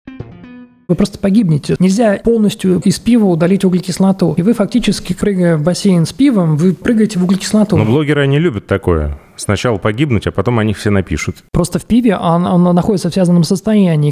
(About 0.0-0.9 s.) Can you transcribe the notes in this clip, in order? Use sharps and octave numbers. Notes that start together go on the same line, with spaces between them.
C4
A2
F3
B3